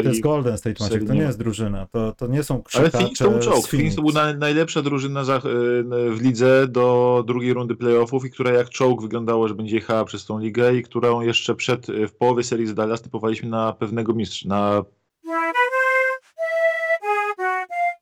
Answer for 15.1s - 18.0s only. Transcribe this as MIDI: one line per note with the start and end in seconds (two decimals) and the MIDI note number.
15.25 15.49 64
15.54 15.68 71
15.69 16.11 72
16.38 16.94 76
17.01 17.30 68
17.38 17.63 66
17.70 17.88 77